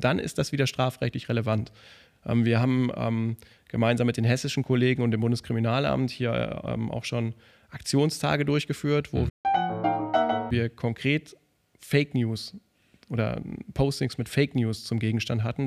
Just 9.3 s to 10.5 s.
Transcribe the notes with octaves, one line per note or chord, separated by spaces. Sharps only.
G5
F3 F#5 G#5
A2
D#4 F5 G5
D#4
A#3 E5 F#5
A2 E5 F#5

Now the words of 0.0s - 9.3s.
dann ist das wieder strafrechtlich relevant. Ähm, wir haben ähm, gemeinsam mit den hessischen Kollegen und dem Bundeskriminalamt hier ähm, auch schon Aktionstage durchgeführt, wo mhm.